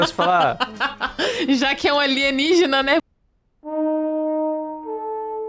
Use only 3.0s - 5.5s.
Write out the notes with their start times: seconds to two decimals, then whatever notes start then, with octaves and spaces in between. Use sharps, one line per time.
3.66 D#4
4.86 A4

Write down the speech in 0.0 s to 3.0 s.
Você falar, Já que é um alienígena, né?